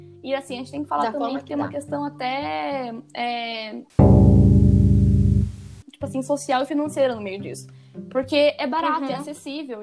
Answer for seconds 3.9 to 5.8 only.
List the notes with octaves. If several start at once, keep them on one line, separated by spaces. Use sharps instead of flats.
C2 F#2 A2 C#3 G3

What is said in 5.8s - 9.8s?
tipo assim, social e financeira no meio disso. Porque é barato, é uhum. é acessível.